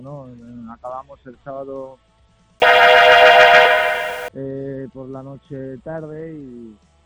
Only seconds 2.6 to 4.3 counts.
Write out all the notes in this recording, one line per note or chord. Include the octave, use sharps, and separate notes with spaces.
B4 D#5 F5 G5 A#5 G#6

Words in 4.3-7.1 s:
por la noche tarde y,